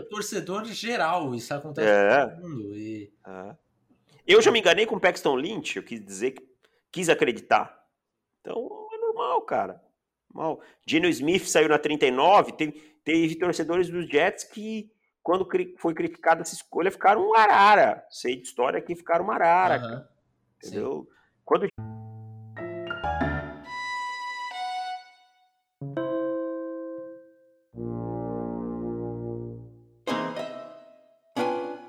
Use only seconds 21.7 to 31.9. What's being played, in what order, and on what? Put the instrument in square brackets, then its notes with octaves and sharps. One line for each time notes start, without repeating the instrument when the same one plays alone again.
[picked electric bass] A2
[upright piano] F3 E5 A#6
F6 F7
[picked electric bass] D#2 [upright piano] D5 F#5 [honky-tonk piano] G#5
[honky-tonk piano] D2 E5 A6
[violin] B5
F#5
[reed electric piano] C#3
[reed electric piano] E4 [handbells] C5
[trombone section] A#1 A#2
[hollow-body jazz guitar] E3 A#3 C4 D#4 G#4 C5
D#5 E5
C#4 D4 F4 B4 G5 G#5